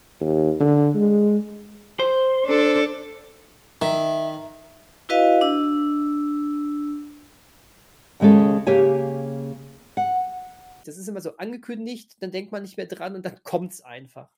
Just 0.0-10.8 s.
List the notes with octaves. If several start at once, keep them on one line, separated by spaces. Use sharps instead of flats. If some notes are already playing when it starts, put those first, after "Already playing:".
D#2
D3
G#3
C5
D4 A4
D#3 E5
E4 F#4 B4 D#5 F5
D4 E6
D#2 C#3 G#3 C#4 A4
C#3 A#3 G4 C#5 G#5
F#5